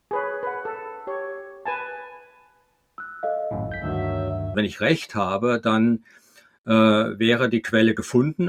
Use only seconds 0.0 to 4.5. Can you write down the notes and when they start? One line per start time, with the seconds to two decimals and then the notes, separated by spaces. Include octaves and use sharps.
0.11 G#4 B4 C#5
0.43 B4 F#5
0.65 A4
1.07 G4 C#5
1.66 B4 G#5 A5
2.98 E6 F#6
3.23 A4 D#5 F5
3.51 G#1 F#2 A2
3.69 C2 G6 B6
3.82 D2 G2 D#3 F#3 E5